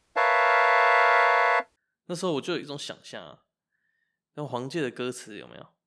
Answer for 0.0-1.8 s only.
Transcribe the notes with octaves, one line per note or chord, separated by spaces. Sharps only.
A#4 B4 C#5 E5 F5 A5